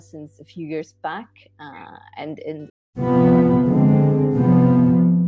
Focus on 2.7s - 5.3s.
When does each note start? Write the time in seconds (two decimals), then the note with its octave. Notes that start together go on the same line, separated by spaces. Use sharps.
2.99 C3 F3 B3
3.65 D3 G#3 C4
4.33 C3 F3 B3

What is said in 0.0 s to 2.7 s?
since a few years back uh, and, and